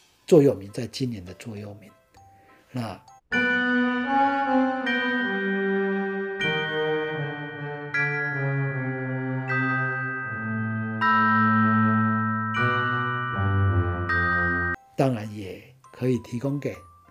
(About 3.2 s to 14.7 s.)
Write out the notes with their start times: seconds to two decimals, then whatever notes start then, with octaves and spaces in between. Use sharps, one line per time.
3.32 B3 F#6 A6 D7 F#7
4.09 C#4
4.47 C4
4.86 B3 G6 A#6 D7 G7
5.24 G3
6.40 D#3 F#6 A#6 D7 G7
7.16 D3
7.55 D3
7.93 D3 F6 G#6 B6 D7
8.33 C#3
8.71 C3
9.48 D#6 G6 B6 E7
10.24 A2
11.01 B5 E6 G6 A#6
12.54 B2 D6 F#6 A#6 D7 F#7
13.32 G2
13.70 F2
14.08 F2 D#6 G6 A#6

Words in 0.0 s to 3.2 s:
座右铭，在今年的座右铭。那